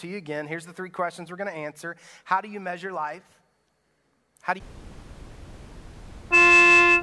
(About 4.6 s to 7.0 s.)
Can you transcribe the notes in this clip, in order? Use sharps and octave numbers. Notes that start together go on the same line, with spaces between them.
F4 E7